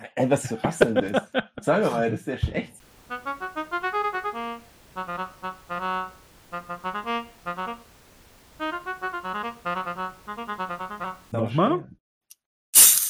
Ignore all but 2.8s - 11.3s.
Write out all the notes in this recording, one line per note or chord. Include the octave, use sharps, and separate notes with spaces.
B3
C#4
F#4
D#4
F4
F#4
G#4
G#4
F#4
G#4
A#3
F#3
F3
F#3
F#3
F3
F#3
F3
F3
F#3
G#3
A#3
F3
F#3
A#3
D#4
F4
F#4
F#4
F4
F#3
G#3
A#3
F3
F#3
F3
F#3
G#3
A#3
G#3
F#3
F3
F#3
G#3
F3
F#3